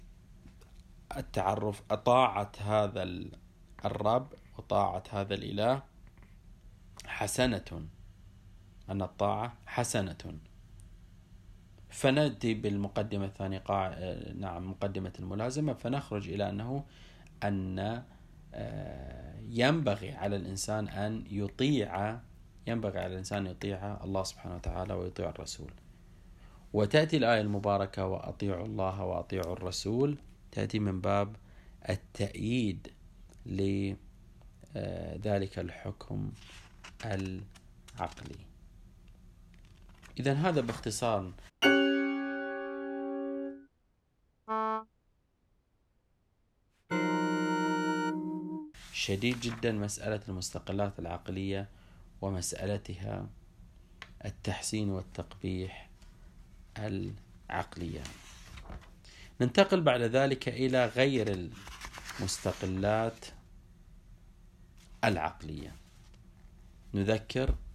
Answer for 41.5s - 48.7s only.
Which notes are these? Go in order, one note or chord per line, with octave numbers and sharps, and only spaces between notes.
C#4 G4 F#6 C#7 F7 F#7
A3
F3 F#3 D#4 A#4 C5 F#6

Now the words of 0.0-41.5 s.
التعرف أطاعة هذا الرب وطاعة هذا الإله حسنة أن الطاعة حسنة. فنأتي بالمقدمة الثانية قاع... نعم مقدمة الملازمة. فنخرج إلى أنه أن آه، ينبغي على الإنسان أن يطيع ينبغي على الإنسان يطيع الله سبحانه وتعالى ويطيع الرسول. وتأتي الآية المباركة وأطيعوا الله وأطيعوا الرسول. تأتي من باب التأييد لذلك الحكم العقلي. إذا هذا باختصار